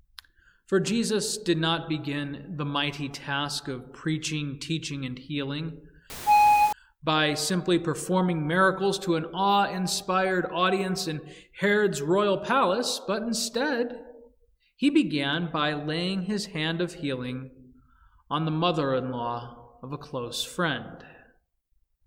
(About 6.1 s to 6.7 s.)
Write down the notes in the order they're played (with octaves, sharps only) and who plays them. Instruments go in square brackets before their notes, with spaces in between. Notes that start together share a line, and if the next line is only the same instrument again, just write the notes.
[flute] G#5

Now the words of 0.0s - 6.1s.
For Jesus did not begin the mighty task of preaching, teaching, and healing